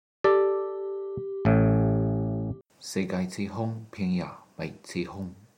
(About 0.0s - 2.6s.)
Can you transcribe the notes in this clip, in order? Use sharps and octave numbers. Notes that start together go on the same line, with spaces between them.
G4 A4 D5
A1 A2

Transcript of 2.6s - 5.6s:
世界之空，偏也未之空，